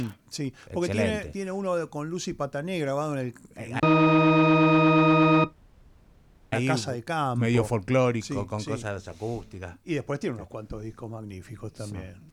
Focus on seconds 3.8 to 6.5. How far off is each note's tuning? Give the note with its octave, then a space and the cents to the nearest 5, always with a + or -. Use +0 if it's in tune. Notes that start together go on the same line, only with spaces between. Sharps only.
D#3 +45 D#4 +0 D#6 +0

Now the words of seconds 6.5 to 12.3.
Ahí, casa de campo. Medio folclórico, Sí, con sí. cosas acústicas. Y después tiene unos cuantos discos magníficos también,